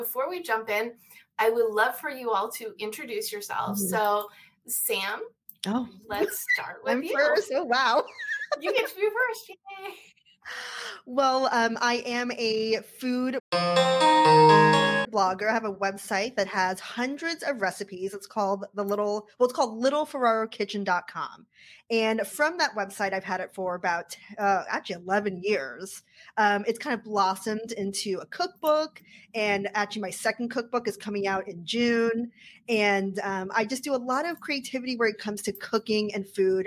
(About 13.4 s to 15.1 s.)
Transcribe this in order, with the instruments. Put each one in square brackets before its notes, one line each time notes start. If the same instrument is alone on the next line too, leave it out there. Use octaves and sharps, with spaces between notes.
[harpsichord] F3
C4
D#4
D#3
G#3
C#4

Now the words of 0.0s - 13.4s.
before we jump in, I would love for you all to introduce yourselves. Mhm. So, Sam, oh, let's start with I'm you. first. Oh, wow. You get to be first. Yay. Well, um, I am a food